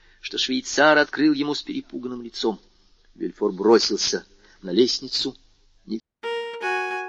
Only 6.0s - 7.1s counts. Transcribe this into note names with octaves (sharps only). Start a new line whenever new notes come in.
A#4
F#4 G#5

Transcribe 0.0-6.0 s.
что швейцар открыл ему с перепуганным лицом. Вильфор бросился на лестницу, не